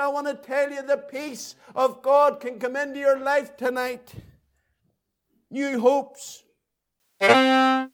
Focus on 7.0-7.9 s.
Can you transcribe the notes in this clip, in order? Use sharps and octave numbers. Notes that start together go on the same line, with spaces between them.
G3
A#2
C4